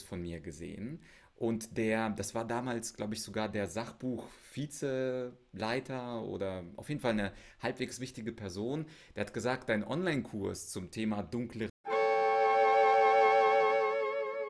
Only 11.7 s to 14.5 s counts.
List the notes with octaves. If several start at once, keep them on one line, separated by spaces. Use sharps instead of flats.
A4 C#5 G5